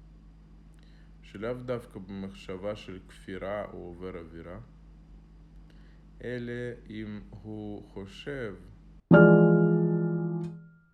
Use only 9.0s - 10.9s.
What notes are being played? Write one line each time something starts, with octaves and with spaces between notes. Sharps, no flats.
E3 F3 G#3 D5 F6